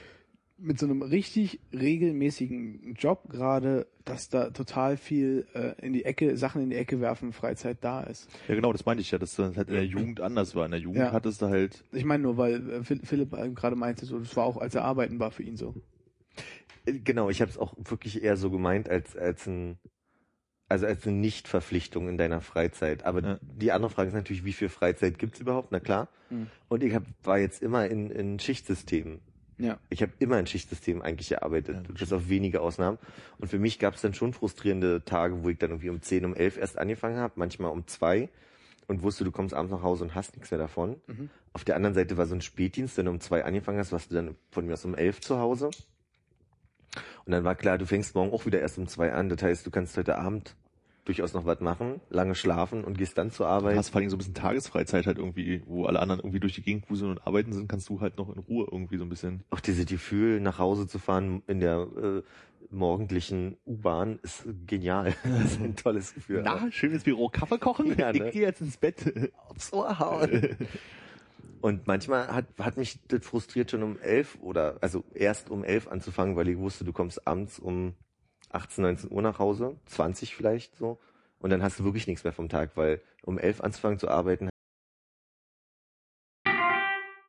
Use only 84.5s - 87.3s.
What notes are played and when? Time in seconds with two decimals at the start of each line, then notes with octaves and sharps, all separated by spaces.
86.46 G4
86.58 F4
86.69 G4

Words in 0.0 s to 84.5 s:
mit so einem richtig regelmäßigen Job gerade, dass da total viel äh, in die Ecke, Sachen in die Ecke werfen, Freizeit da ist. Ja, genau, das meinte ich ja, dass das halt in der Jugend anders war. In der Jugend Ja. hattest du halt, Ich meine nur, weil äh, Phil- Philipp äh, gerade meinte, so, das war auch, als er arbeiten war für ihn so. Äh, Genau, ich habe es auch wirklich eher so gemeint als als ein also als eine Nichtverpflichtung in deiner Freizeit. Aber Ja. die andere Frage ist natürlich, wie viel Freizeit gibt's überhaupt? Na klar. Mhm. Und ich hab, war jetzt immer in, in Schichtsystemen. Ja. Ich habe immer in Schichtsystemen eigentlich gearbeitet, bis auf wenige Ausnahmen. Und für mich gab es dann schon frustrierende Tage, wo ich dann irgendwie um 10, um 11 erst angefangen habe, manchmal um 2 und wusste, du kommst abends nach Hause und hast nichts mehr davon. Auf der anderen Seite war so ein Spätdienst, wenn du um 2 angefangen hast, warst du dann von mir aus um 11 zu Hause. Und dann war klar, du fängst morgen auch wieder erst um 2 an. Das heißt, du kannst heute Abend durchaus noch was machen, lange schlafen und gehst dann zur du Arbeit. hast vor allem so ein bisschen Tagesfreizeit halt irgendwie, wo alle anderen irgendwie durch die Gegend wuseln und arbeiten sind, kannst du halt noch in Ruhe irgendwie so ein bisschen. Auch diese Gefühl, nach Hause zu fahren in der äh, morgendlichen U-Bahn ist genial. Das ist ein tolles Gefühl. schönes Büro, Kaffee kochen? Ja, ne? Ich gehe jetzt ins Bett. aufs Ohr hauen. Und manchmal hat, hat mich das frustriert schon um elf oder also erst um elf anzufangen, weil ich wusste, du kommst abends um 18, 19 Uhr nach Hause, 20 vielleicht so. Und dann hast du wirklich nichts mehr vom Tag, weil um elf anzufangen zu arbeiten